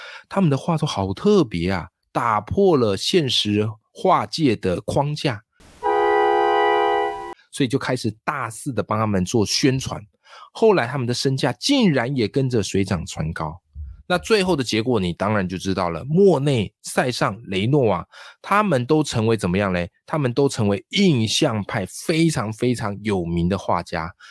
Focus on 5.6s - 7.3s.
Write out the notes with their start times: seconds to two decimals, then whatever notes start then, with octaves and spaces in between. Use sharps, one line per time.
5.85 F4 G#4 B4 G5 B5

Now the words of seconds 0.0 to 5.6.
他们的画作好特别啊，打破了现实画界的框架。